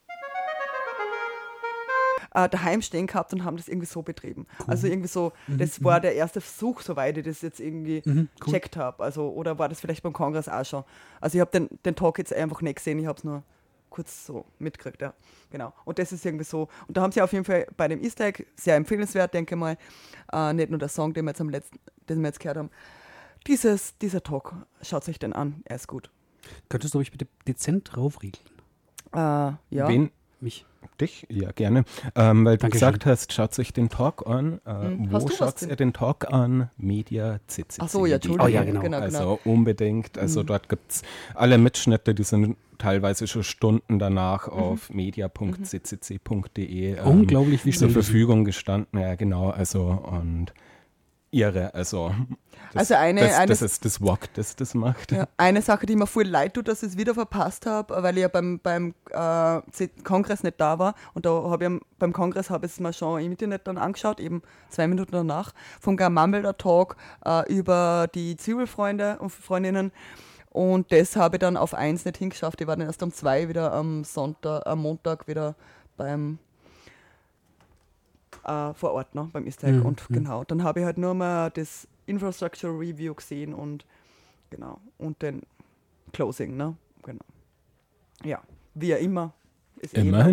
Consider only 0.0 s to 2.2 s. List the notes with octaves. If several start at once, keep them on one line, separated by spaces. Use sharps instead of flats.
F5
C#5
F#5
D#5
C#5
C5
A#4
G#4
A#4
A#4
C5